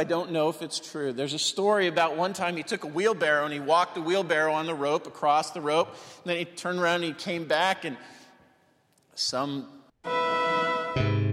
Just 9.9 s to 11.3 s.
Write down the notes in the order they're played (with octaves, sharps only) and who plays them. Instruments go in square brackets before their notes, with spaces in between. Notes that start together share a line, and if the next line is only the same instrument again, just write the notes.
[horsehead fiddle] B4 E5
[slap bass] G#2 C3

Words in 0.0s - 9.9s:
don't know if it's true. There's a story about one time he took a wheelbarrow and he walked the wheelbarrow on the rope, across the rope, and then he turned around and he came back, and some